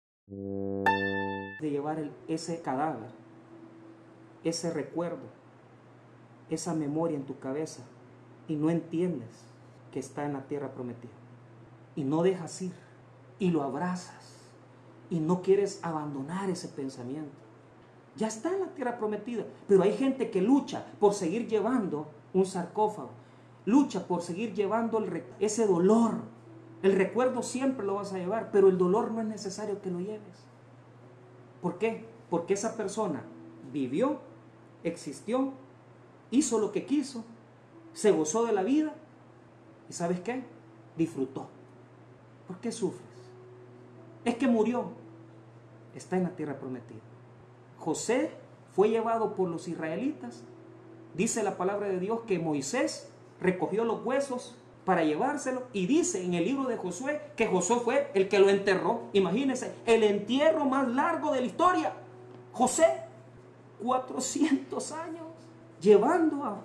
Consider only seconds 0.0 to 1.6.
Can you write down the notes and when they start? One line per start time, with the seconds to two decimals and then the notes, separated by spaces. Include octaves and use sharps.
0.30 G2
0.86 A5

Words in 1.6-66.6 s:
de llevar ese cadáver, ese recuerdo, esa memoria en tu cabeza y no entiendes que está en la tierra prometida. Y no dejas ir y lo abrazas y no quieres abandonar ese pensamiento. Ya está en la tierra prometida, pero hay gente que lucha por seguir llevando un sarcófago, lucha por seguir llevando ese dolor. El recuerdo siempre lo vas a llevar, pero el dolor no es necesario que lo lleves. ¿Por qué? Porque esa persona vivió, existió hizo lo que quiso, se gozó de la vida y ¿sabes qué? Disfrutó. ¿Por qué sufres? Es que murió. Está en la tierra prometida. José fue llevado por los israelitas. Dice la palabra de Dios que Moisés recogió los huesos para llevárselo y dice en el libro de Josué que Josué fue el que lo enterró. Imagínense, el entierro más largo de la historia. José, 400 años llevando